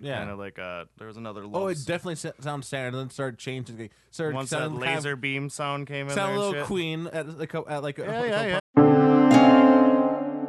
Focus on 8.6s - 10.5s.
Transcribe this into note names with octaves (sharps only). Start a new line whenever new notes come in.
D3 C4
C#4 D#5 F5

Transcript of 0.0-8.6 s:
Yeah. Kind of like uh, there was another. Oh, it definitely sounds standard. And then started changing. Started once that sounding kind of- laser beam sound came in sound there. a and little shit. Queen at like a, at like a, Yeah, yeah, yeah.